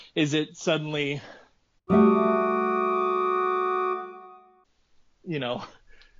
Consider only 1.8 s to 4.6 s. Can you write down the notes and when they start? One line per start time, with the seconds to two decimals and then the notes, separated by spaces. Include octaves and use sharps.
1.90 G3 A3 F#4 E5 D6 D#6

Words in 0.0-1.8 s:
Is it suddenly,